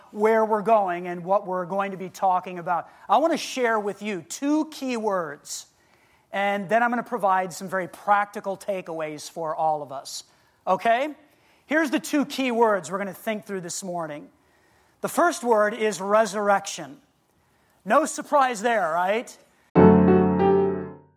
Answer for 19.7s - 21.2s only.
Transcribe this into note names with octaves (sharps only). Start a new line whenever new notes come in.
F#2 D3 A3 C4 F#4 A4
F#4
G4